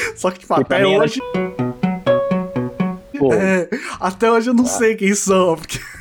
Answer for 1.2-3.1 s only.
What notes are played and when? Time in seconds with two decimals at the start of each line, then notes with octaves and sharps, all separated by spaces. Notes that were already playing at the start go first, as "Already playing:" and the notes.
Already playing: B4
1.34 F#3
1.59 B2
1.83 F#3
2.06 B2 C#5
2.31 F#3
2.56 B2
2.80 F#3